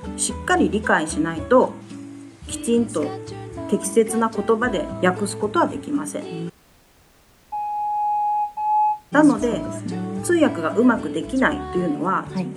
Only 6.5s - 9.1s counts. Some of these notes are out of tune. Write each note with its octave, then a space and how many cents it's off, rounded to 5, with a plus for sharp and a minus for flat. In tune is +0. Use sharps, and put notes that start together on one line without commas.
G#5 +10
G#5 +35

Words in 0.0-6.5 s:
しっかり理解しないときちんと適切な言葉で訳すことはできません。